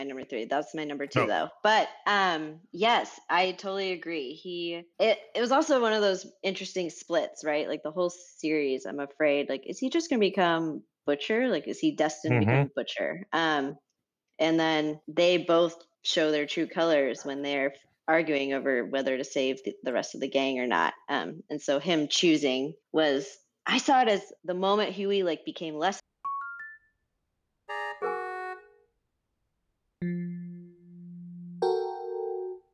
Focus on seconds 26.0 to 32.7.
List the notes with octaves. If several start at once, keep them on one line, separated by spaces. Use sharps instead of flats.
C#6
F6
A6
G#4 D5 A#5
F#4 G#4 A#4 G#5
F3
F#4 A4 A#4 G5